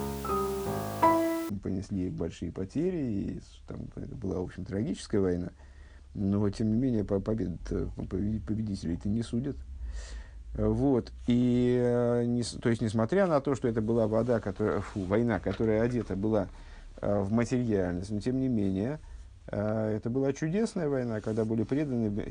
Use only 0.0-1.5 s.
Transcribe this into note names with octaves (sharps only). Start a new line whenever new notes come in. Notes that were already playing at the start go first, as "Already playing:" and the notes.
Already playing: C#2
E6
G3 D#6
G#1
E4 B5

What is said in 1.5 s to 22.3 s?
понесли большие потери, и там, была, в общем, трагическая война, но тем не менее побед, победителей-то не судят. Вот. И, э, не, то есть, несмотря на то, что это была вода, которая, фу, война, которая одета была э, в материальность, но тем не менее, э, это была чудесная война, когда были преданы